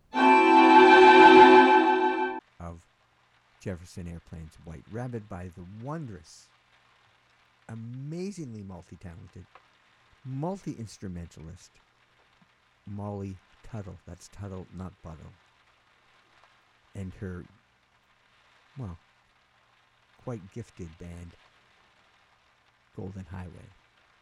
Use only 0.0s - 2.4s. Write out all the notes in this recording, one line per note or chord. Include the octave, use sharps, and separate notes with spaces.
C4 E4 F#4 G5 A5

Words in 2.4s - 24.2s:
of Jefferson Airplane's "White Rabbit" by the wondrous amazingly multi talented, multi instrumentalist, Molly Tuttle. That's Tuttle, not Buttle. And her, well, quite gifted band, Golden Highway.